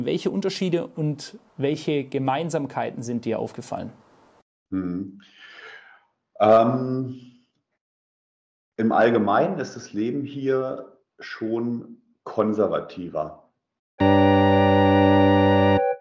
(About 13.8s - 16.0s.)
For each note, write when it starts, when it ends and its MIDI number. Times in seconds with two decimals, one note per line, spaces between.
14.00 15.77 43
14.00 15.77 62
14.00 15.91 71
14.00 15.91 73
14.00 15.91 79
14.00 15.77 82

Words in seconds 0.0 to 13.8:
Welche Unterschiede und welche Gemeinsamkeiten sind dir aufgefallen? Hm. Ähm, Im Allgemeinen ist das Leben hier schon konservativer.